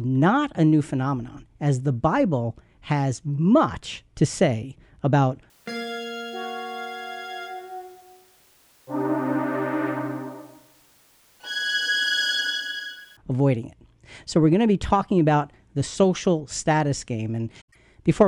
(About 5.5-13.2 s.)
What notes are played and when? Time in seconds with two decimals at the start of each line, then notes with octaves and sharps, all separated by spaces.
5.67 A#3 F5 G#6
6.33 F#4
8.87 C3 D4 D#4
11.45 F#6 G#6